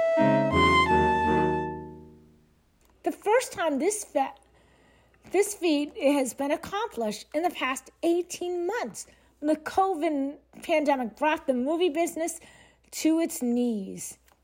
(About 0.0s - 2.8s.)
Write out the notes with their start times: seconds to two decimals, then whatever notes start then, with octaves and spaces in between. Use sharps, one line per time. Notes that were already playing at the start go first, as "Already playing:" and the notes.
Already playing: E5
0.17 C#3 G#3 C4 D#4
0.52 E2 C#3 F#3 C6
0.88 D#2 D#3 F#3 A5
1.24 D#2 D#3 F#3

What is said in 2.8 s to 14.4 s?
The first time this fe- this feat has been accomplished in the past 18 months when the COVID pandemic brought the movie business to its knees.